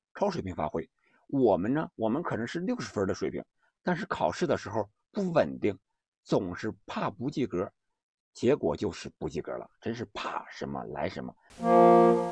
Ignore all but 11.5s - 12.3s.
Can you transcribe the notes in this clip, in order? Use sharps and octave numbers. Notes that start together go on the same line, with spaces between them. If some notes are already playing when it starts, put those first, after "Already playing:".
F3 A#3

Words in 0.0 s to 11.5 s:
超水平发挥。我们呢，我们可能是六十分的水平，但是考试的时候不稳定，总是怕不及格，结果就是不及格了。真是怕什么来什么，